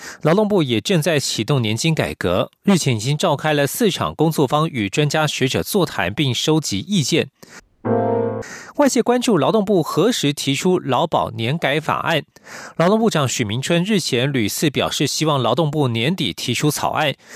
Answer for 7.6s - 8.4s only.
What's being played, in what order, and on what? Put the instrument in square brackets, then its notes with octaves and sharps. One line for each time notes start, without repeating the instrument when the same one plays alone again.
[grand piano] A2 A3 C4 G4 [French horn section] A#3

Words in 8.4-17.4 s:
外界关注劳动部何时提出劳保年改法案。劳动部长许明春日前屡次表示，希望劳动部年底提出草案。